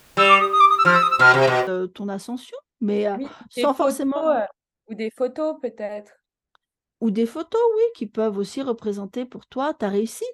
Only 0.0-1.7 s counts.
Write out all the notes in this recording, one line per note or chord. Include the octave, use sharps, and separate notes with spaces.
G3 E6
D6
D#6
D#6
D6
D#6
E6
F3 F6
E6
D#6
E6
B2 F6
C3
B2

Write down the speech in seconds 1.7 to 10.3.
euh, ton ascension, mais sans forcément. ou des photos peut-être. Ou des photos, oui, qui peuvent aussi représenter pour toi ta réussite.